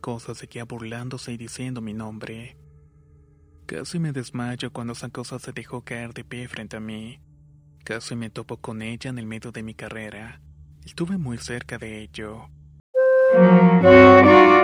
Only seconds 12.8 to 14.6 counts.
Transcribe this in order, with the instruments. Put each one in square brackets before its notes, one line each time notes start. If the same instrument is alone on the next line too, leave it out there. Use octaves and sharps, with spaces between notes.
[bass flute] C5
[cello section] F3 F#3 A#3
[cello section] G2 C4 F#4 [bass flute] C#5
[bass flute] D#4 [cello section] F4 F#4 D5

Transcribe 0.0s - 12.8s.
cosa seguía burlándose y diciendo mi nombre. Casi me desmayo cuando esa cosa se dejó caer de pie frente a mí. Casi me topo con ella en el medio de mi carrera. Estuve muy cerca de ello.